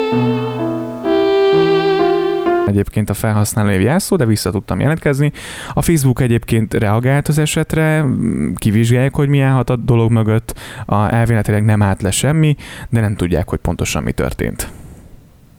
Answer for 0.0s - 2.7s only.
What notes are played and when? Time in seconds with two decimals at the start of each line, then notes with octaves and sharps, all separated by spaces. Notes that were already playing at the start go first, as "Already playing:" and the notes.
Already playing: C4 A4
0.12 B2
0.59 E4
1.05 E4 G4
1.53 E3
1.99 F4
2.46 F4